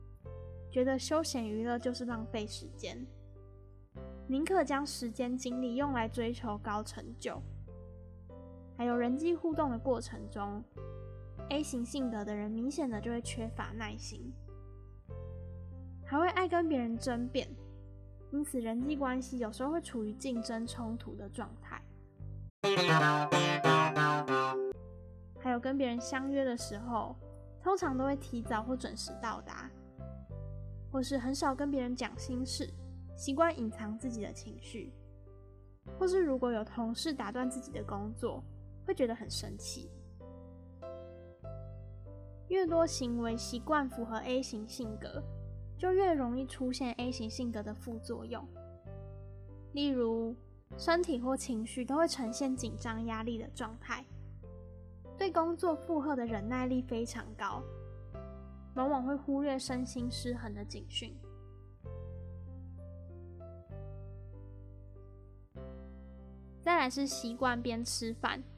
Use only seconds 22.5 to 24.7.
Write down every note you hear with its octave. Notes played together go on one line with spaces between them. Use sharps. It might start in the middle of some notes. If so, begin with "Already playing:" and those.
G3
F3
D#3
D3
D3 F3
C3 D#3
D3
C3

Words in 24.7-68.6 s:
还有跟别人相约的时候，通常都会提早或准时到达，或是很少跟别人讲心事，习惯隐藏自己的情绪。或是如果有同事打断自己的工作，会觉得很生气。越多行为习惯符合 A 型性格，就越容易出现 A 型性格的副作用。例如，身体或情绪都会呈现紧张、压力的状态，对工作负荷的忍耐力非常高，往往会忽略身心失衡的警讯。再来是习惯边吃饭